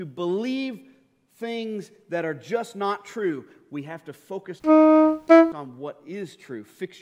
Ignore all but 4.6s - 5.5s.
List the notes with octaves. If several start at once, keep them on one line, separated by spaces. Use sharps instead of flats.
D#4
E4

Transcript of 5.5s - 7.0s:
on what is true. Fix